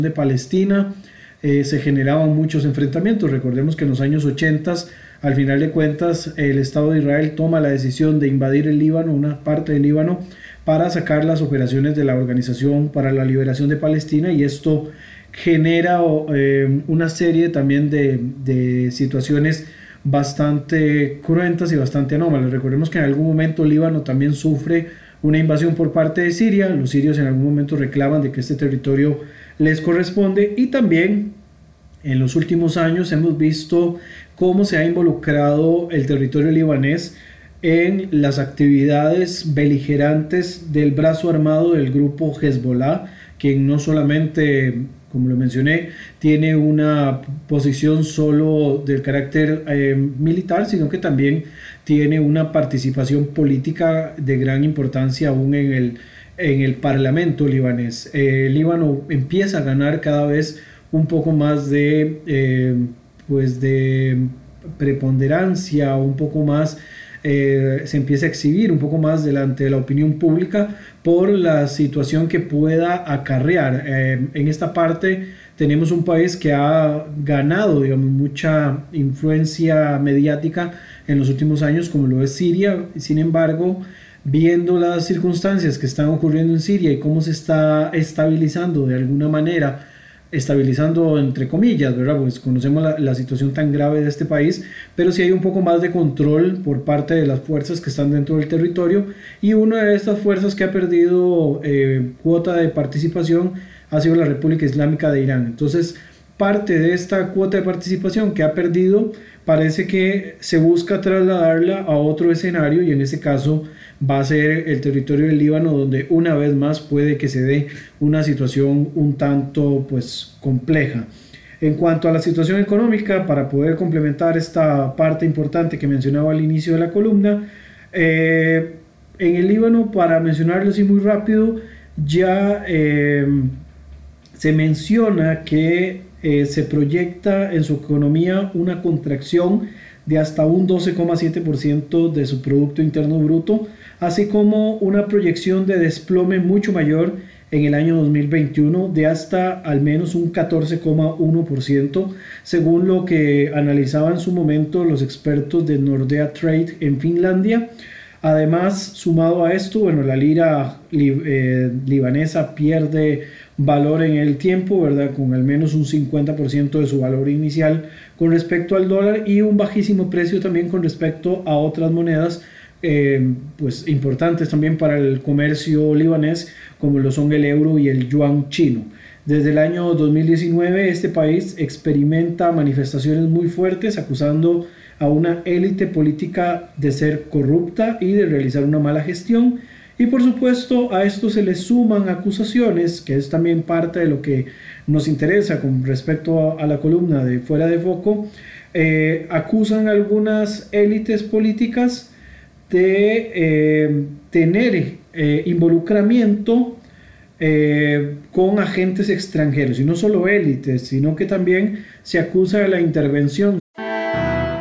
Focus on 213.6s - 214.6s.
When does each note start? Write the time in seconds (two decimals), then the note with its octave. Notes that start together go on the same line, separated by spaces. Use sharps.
213.78 A3 E4 G4
214.14 D#2 B2 F#3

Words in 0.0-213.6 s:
de Palestina, eh, se generaban muchos enfrentamientos. Recordemos que en los años 80, al final de cuentas, el Estado de Israel toma la decisión de invadir el Líbano, una parte del Líbano, para sacar las operaciones de la Organización para la Liberación de Palestina y esto genera eh, una serie también de, de situaciones bastante cruentas y bastante anómalas. Recordemos que en algún momento Líbano también sufre una invasión por parte de Siria, los sirios en algún momento reclaman de que este territorio les corresponde y también en los últimos años hemos visto cómo se ha involucrado el territorio libanés en las actividades beligerantes del brazo armado del grupo Hezbollah, quien no solamente como lo mencioné, tiene una posición solo del carácter eh, militar, sino que también tiene una participación política de gran importancia aún en el, en el Parlamento libanés. Eh, Líbano empieza a ganar cada vez un poco más de, eh, pues de preponderancia, un poco más eh, se empiece a exhibir un poco más delante de la opinión pública por la situación que pueda acarrear. Eh, en esta parte tenemos un país que ha ganado digamos, mucha influencia mediática en los últimos años, como lo es Siria. Sin embargo, viendo las circunstancias que están ocurriendo en Siria y cómo se está estabilizando de alguna manera, estabilizando entre comillas, ¿verdad? Pues conocemos la, situación tan grave de este país, pero sí hay un poco más de control por parte de las fuerzas que están dentro del territorio y una de estas fuerzas que ha perdido eh, cuota de participación ha sido la República Islámica de Irán. Entonces, parte de esta cuota de participación que ha perdido parece que se busca trasladarla a otro escenario y en ese caso va a ser el territorio del Líbano donde una vez más puede que se dé una situación un tanto pues compleja. En cuanto a la situación económica, para poder complementar esta parte importante que mencionaba al inicio de la columna, eh, en el Líbano, para mencionarlo así muy rápido, ya eh, se menciona que eh, se proyecta en su economía una contracción de hasta un 12,7% de su Producto Interno Bruto, así como una proyección de desplome mucho mayor en el año 2021 de hasta al menos un 14,1%, según lo que analizaban en su momento los expertos de Nordea Trade en Finlandia. Además, sumado a esto, bueno, la lira eh, libanesa pierde valor en el tiempo, ¿verdad? Con al menos un 50% de su valor inicial con respecto al dólar y un bajísimo precio también con respecto a otras monedas eh, pues importantes también para el comercio libanés como lo son el euro y el yuan chino. Desde el año 2019 este país experimenta manifestaciones muy fuertes acusando a una élite política de ser corrupta y de realizar una mala gestión y por supuesto a esto se le suman acusaciones, que es también parte de lo que nos interesa con respecto a, la columna de fuera de foco, eh, acusan algunas élites políticas de eh, tener eh, involucramiento con agentes extranjeros, y no solo élites, sino que también se acusa de la intervención